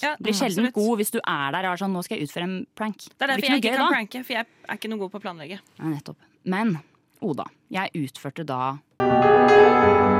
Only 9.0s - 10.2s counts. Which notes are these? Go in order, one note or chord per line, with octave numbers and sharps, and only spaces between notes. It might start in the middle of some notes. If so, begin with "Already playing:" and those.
Already playing: B2 G4
B2
G#4
B3
G#4
B3 A4
G2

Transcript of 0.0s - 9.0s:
Ja, Blir sjelden absolutt. god hvis du er der og er sånn nå skal jeg utføre en prank. Det er derfor blir jeg ikke gøy kan da. pranke, for jeg er ikke noe god på å planlegge. Ja, nettopp. Men Oda, jeg utførte da